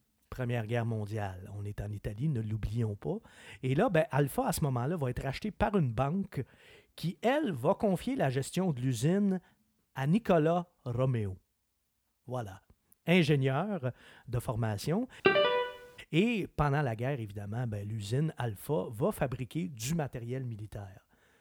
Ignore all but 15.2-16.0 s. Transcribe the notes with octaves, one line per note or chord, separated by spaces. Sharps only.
G4
D5
B4